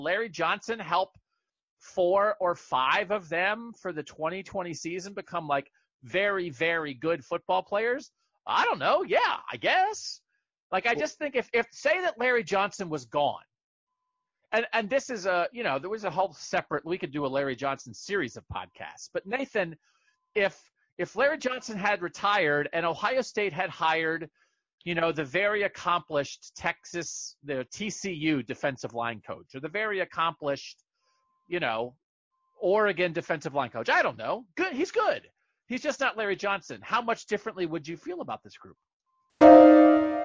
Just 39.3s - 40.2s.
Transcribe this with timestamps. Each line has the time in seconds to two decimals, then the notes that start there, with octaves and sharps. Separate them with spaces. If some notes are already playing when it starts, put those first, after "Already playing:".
39.41 D#4 C5 D5 E5 F5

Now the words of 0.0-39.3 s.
Larry Johnson help four or five of them for the 2020 season become like very, very good football players? I don't know. Yeah, I guess. Like I just think if if say that Larry Johnson was gone, and and this is a you know there was a whole separate we could do a Larry Johnson series of podcasts. But Nathan, if if Larry Johnson had retired and Ohio State had hired, you know, the very accomplished Texas the TCU defensive line coach or the very accomplished, you know, Oregon defensive line coach, I don't know. Good, he's good. He's just not Larry Johnson. How much differently would you feel about this group?